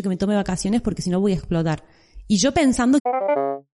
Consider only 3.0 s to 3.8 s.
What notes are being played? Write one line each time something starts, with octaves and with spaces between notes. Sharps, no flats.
B3
C4
G3
D4
C#3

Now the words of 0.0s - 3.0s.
que me tome vacaciones porque si no voy a explotar. Y yo pensando